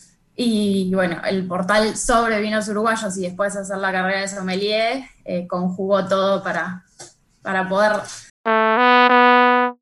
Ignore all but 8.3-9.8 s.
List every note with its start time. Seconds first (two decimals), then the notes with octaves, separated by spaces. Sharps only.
8.46 A3
8.77 B3
9.09 B3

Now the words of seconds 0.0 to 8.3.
Y bueno, el portal sobre vinos uruguayos y después hacer la carrera de sommelier eh, conjugó todo para, para poder